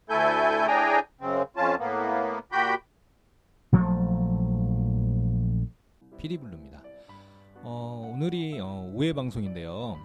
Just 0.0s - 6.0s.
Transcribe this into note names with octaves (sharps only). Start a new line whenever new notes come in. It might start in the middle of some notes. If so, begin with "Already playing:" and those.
D2 A3 E4 A4 G#5 G6
A2 D4 G#4 G5 G#5 A#5
F#2 C#3 C4
F2 C#4 F4 A5
A2 A#3 B3
A#2 F#4 G4 G5 B5 G6
A#1 F3 F#3 A3